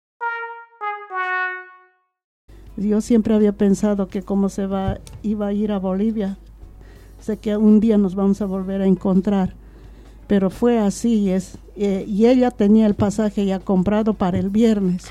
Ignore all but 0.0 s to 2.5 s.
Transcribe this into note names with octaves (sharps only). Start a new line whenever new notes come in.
A#4
G#4
F#4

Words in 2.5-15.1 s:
Yo siempre había pensado que como se va, iba a ir a Bolivia, sé que un día nos vamos a volver a encontrar. Pero fue así, es, eh, y ella tenía el pasaje ya comprado para el viernes,